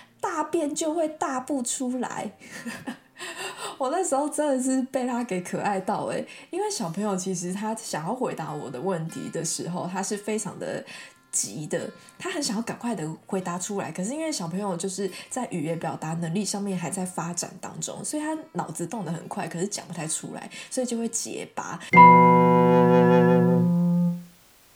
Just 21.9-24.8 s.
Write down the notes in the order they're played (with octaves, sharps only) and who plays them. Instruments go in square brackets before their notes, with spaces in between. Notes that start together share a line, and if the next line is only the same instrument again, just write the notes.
[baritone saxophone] B2 [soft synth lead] F3 [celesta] B5 C7